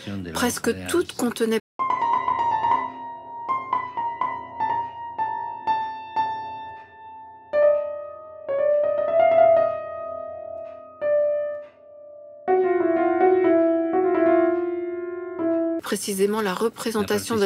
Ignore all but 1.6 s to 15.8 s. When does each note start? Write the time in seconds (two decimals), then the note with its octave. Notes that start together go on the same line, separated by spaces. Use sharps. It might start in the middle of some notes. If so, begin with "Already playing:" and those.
1.79 C6
1.90 B5
2.02 A#5
2.13 B5
2.28 B5
2.39 A#5
2.51 A5
2.63 A#5
2.71 B5
2.76 A#5
3.49 C6
3.73 B5
3.97 A#5
4.21 B5
4.60 A5
4.70 A#5
5.18 A5
5.67 A5
6.16 A5
7.53 D5
7.62 D#5
8.49 C#5
8.58 D5
8.84 D#5
8.98 D#5
9.08 E5
9.19 F5
9.31 E5
9.38 F5
9.44 E5
9.57 D#5
11.02 D5
12.48 F#4
12.64 F4
12.80 E4
12.96 F4
13.21 F#4
13.44 E4
13.93 F#4
14.04 F4
14.15 E4
14.26 F4
15.39 E4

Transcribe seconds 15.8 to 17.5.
précisément la représentation de